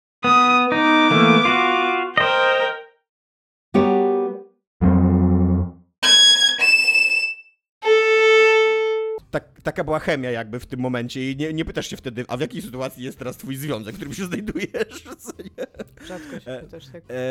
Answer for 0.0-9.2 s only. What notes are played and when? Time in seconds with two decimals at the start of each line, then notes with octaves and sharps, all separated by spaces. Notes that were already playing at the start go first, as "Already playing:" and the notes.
0.24 B3 D#6
0.72 B3 D#4 D6
1.11 E3 A3 A#3
1.45 F4 F#4
2.17 A#4 C5 D#5 G5
3.74 G3 B3 F#4 G4 A#4 C#5
4.81 F2 F#3 A3 C4
6.03 G#6
6.60 E7
7.84 A4